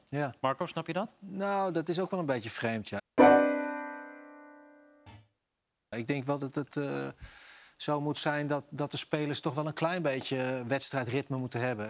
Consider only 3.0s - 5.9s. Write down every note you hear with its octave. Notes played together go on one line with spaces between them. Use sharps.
C4 D4 B4 D5 D#5 F#5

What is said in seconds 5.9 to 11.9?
Ik denk wel dat het eh, zo moet zijn dat, dat de spelers toch wel een klein beetje wedstrijdritme moeten hebben.